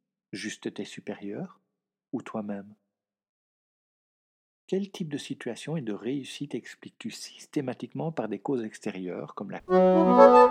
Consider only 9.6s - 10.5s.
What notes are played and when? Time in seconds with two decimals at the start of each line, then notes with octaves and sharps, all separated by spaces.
9.70 F#3 F#4
9.94 E4
10.05 B3
10.17 A4 C#5
10.33 A5